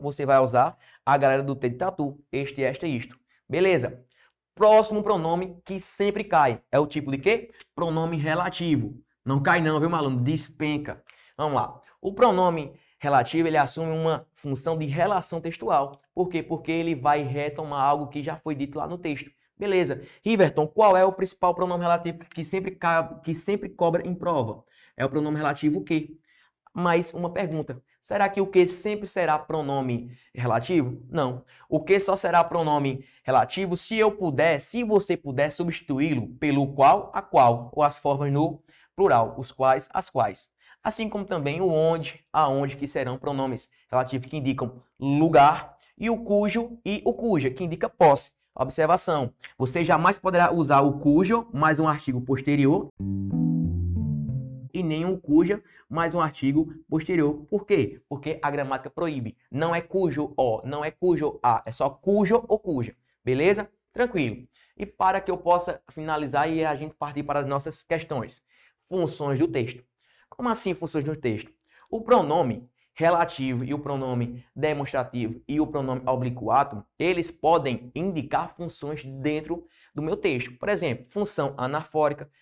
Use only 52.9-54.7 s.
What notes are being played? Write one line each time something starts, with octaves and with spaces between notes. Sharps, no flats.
G2
E3 B3 D4
F2
A3
D3
C3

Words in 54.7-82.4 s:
e nem o cuja mais um artigo posterior. Por quê? Porque a gramática proíbe. Não é cujo o, não é cujo a, é só cujo ou cuja. Beleza? Tranquilo. E para que eu possa finalizar e a gente partir para as nossas questões. Funções do texto. Como assim funções do texto? O pronome relativo e o pronome demonstrativo e o pronome obliquato, eles podem indicar funções dentro do meu texto. Por exemplo, função anafórica,